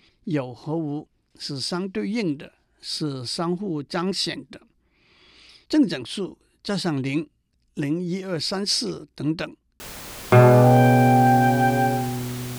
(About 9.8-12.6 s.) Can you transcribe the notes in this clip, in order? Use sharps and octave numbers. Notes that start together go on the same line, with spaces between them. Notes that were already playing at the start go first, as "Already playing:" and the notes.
B2 G#3 D4
C#3 G5